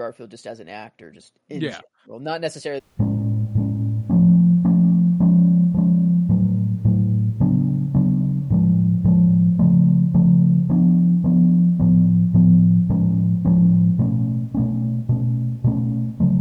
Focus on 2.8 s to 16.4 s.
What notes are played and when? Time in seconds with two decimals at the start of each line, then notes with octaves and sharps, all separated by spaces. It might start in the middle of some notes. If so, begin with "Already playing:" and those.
2.99 A2 G#3 C#4
3.55 A2 G#3 C#4
4.10 F3 A3 C#4
4.65 F3 A3 C#4
5.20 F3 G#3 C#4
5.74 F3 G#3 C#4
6.29 A2 F#3 A3
6.85 A2 F#3 A3
7.40 C#3 F#3 B3 D4
7.95 C#3 F#3 B3 D4
8.50 A2 F3 G#3
9.04 A2 F3 G#3
9.59 C#3 F3 A3
10.14 C#3 F3 A3
10.69 F3 B3 D4
11.24 F3 B3 D4
11.79 A2 F3 B3
12.34 A2 F3 B3
12.89 A2 F3 G#3 C#4
13.45 A2 F3 G#3 C#4
13.99 B2 A3 C#4
14.54 B2 A3 C#4
15.09 B2 A3 C#4
15.64 B2 A3 C#4
16.20 C#3 F#3 A3